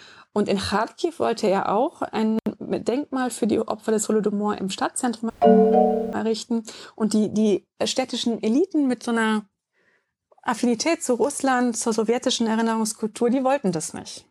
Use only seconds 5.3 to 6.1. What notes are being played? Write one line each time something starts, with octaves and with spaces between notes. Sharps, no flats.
G3 A#3 A4 D5 F5
A#4 D#5 F#5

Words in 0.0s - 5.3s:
Und in Kharkiv wollte er auch ein Denkmal für die Opfer des Holodomor im Stadtzentrum